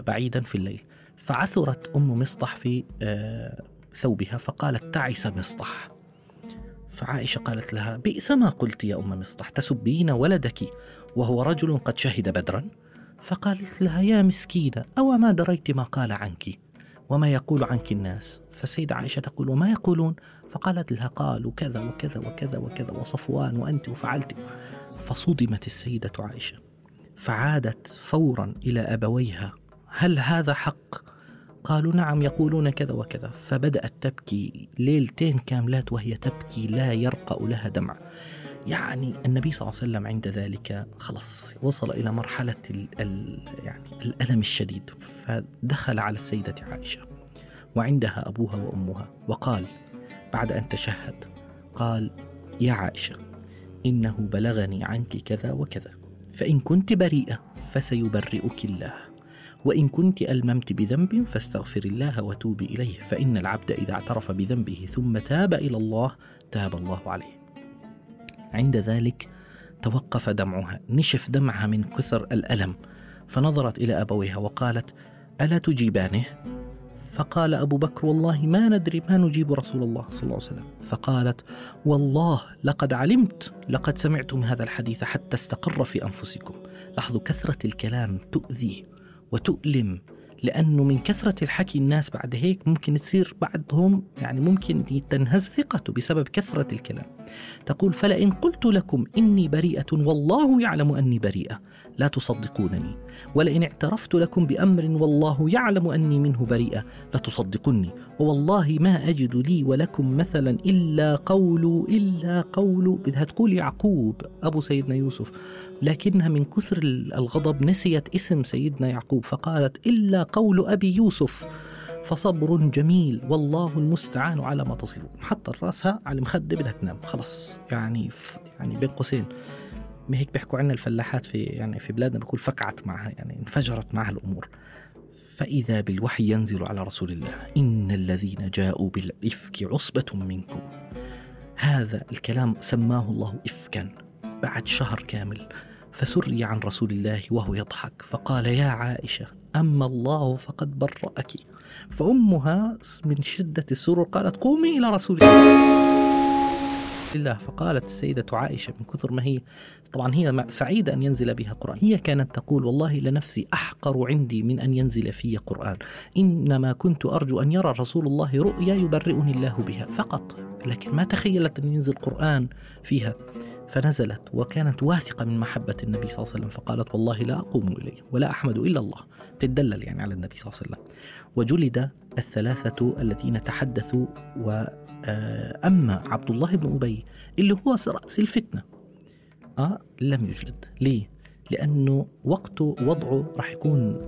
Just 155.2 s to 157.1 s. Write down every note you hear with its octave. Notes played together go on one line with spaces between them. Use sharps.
C#4 F4 G#4 D#5